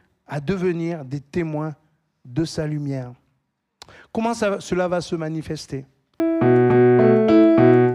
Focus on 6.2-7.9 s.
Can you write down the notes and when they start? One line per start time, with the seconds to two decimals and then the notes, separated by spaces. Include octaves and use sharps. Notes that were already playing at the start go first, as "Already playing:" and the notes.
Already playing: E4
6.41 B2
6.70 B2
6.99 A3
7.28 E4
7.58 B2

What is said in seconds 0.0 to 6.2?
à devenir des témoins de sa lumière. Comment cela va se manifester?